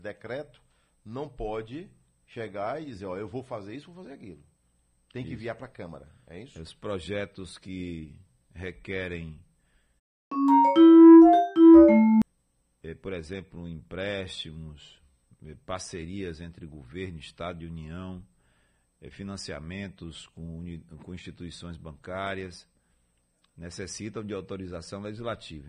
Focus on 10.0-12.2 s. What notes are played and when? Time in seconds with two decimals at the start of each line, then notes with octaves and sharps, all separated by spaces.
10.31 C#4
10.48 A#5
10.65 C#5
10.76 E4
11.22 F5
11.33 G4
11.56 E4
11.74 D5
11.88 A3